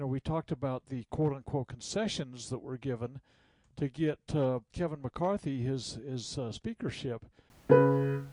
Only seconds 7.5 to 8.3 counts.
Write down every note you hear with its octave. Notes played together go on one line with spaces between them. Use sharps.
C#3 B4